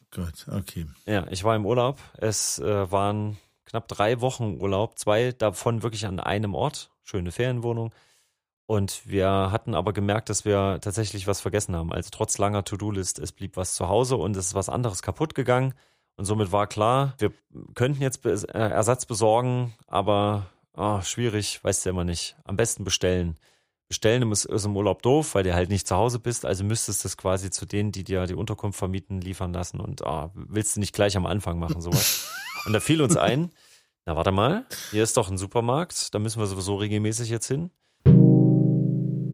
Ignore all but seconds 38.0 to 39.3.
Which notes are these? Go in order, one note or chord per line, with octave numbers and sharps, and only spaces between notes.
C3 D#3 F#3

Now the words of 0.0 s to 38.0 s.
Gott, okay. Ja, ich war im Urlaub. Es äh, waren knapp drei Wochen Urlaub, zwei davon wirklich an einem Ort. Schöne Ferienwohnung. Und wir hatten aber gemerkt, dass wir tatsächlich was vergessen haben. Also trotz langer To-Do-List, es blieb was zu Hause und es ist was anderes kaputt gegangen. Und somit war klar, wir könnten jetzt äh, Ersatz besorgen, aber ah, schwierig, weißt du ja immer nicht. Am besten bestellen. Bestellen ist, ist im Urlaub doof, weil du halt nicht zu Hause bist. Also müsstest du es quasi zu denen, die dir die Unterkunft vermieten, liefern lassen. Und ah, willst du nicht gleich am Anfang machen, sowas. und da fiel uns ein, na warte mal, hier ist doch ein Supermarkt, da müssen wir sowieso regelmäßig jetzt hin.